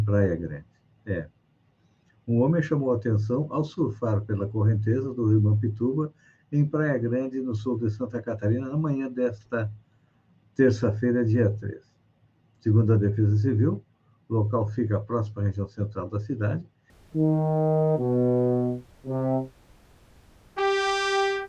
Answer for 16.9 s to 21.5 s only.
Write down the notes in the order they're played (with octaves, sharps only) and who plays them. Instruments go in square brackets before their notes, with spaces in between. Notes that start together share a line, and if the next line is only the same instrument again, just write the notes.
[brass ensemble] D#3
B2
C3
[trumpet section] G4